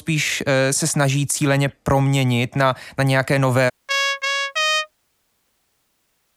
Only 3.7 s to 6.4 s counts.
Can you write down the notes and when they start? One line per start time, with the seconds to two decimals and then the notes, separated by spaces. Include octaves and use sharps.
3.90 C#5
4.23 C#5
4.56 D#5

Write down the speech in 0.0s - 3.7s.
spíš se snaží cíleně proměnit na, na nějaké nové